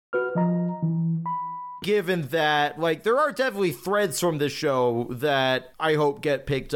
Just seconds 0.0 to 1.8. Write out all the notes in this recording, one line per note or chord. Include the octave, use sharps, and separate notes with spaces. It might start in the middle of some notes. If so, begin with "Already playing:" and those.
F#4 B4 F6
F3 D#5 A#5
E3
B5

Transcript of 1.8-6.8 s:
given that, like, there are definitely threads from this show that I hope get picked